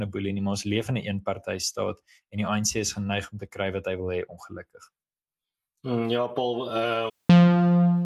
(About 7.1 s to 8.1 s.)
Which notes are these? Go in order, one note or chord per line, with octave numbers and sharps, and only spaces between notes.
F3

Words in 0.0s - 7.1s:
'n boelie nie, maar ons leef in 'n eenpartytjie staat en die ANC is geneig om te kry wat hy wil hê ongelukkig. Mm, ja, Paul, uh,